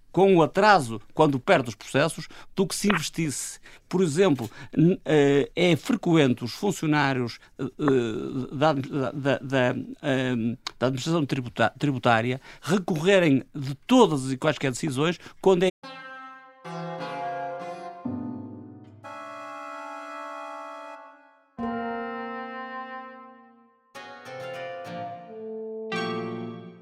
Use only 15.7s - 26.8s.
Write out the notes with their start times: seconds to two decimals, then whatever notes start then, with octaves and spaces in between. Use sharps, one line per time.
15.83 C4
16.65 E3 F#4 C5
16.98 C#3 A#3 B4
17.60 F#3 F4
18.04 G#2 B2 A3 B3 D4
19.04 C#4 D4 E5 G#5
21.59 A#3 C4 A#4
23.95 B3 C#4 F#4 G#4 C#5 D#5
24.25 C3 C4 A4
24.40 F4 A4 C5 F5
24.53 B4 C5 D5 D#5
24.85 A#2 D3 F3 A#3
25.29 A3
25.92 A#2 F3 F#3 G4 C#6